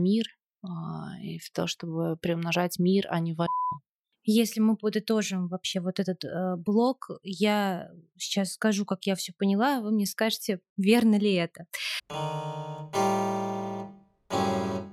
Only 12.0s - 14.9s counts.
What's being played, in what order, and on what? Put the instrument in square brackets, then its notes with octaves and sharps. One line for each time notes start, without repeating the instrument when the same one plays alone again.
[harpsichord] D3 D#3
A2 G3 D#4 F4 G4
F#2 A2 C#3 G3 C4 C#4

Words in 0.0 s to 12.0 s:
мир э, и в то, чтобы приумножать мир, а не войну. Если мы подытожим вообще вот этот э, блок, я сейчас скажу, как я все поняла, вы мне скажете, верно ли это.